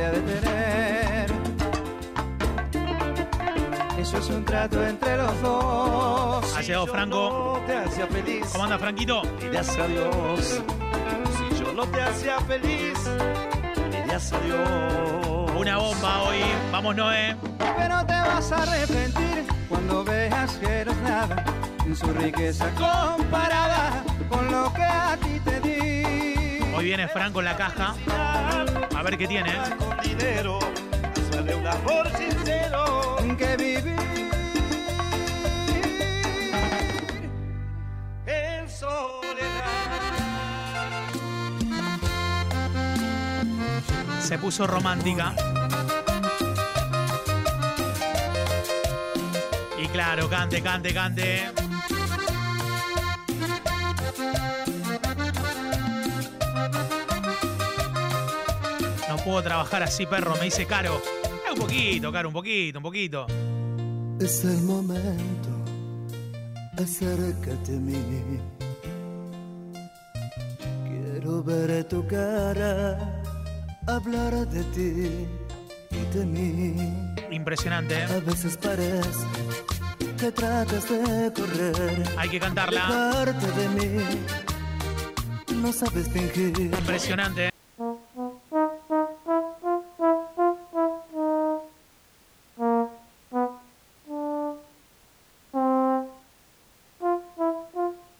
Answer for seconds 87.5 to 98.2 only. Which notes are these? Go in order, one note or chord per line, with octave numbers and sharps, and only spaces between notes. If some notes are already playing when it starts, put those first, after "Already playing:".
A#3
B3
D#4
D#4
E4
F4
E4
F4
E4
D#4
A#3
B3
D4
C4
F4
E4
F4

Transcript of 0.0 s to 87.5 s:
a detener. Eso es un trato entre los dos. Ha llegado Franco. No te hacía feliz. ¿Cómo anda, Franquito? Dirías adiós. Si yo no te hacía feliz, dirías adiós. Una bomba hoy. Vamos, Noé. Pero te vas a arrepentir cuando veas que eres nada. En su riqueza comparada con lo que a ti te di. Hoy viene Franco en la caja. A ver qué tiene. Con dinero, sale un amor sincero. Que vivir en soledad. Se puso romántica. Y claro, cante, cante, cante. Puedo trabajar así, perro, me dice caro. Eh, un poquito, caro, un poquito, un poquito. Es el momento, acércate a mí. Quiero ver tu cara, hablar de ti y de mí. Impresionante, ¿eh? A veces parece que tratas de correr, Hay que cantarla. parte de mí. No sabes fingir. Impresionante,